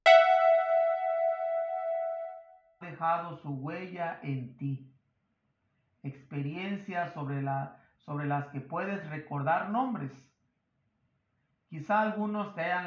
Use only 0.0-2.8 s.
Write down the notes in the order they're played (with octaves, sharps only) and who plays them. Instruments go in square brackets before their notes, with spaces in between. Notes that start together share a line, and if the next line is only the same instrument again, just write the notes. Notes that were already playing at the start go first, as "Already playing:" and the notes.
[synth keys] E5 F#5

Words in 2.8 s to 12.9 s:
dejado su huella en ti. Experiencias sobre, la, sobre las que puedes recordar nombres. Quizá algunos te hayan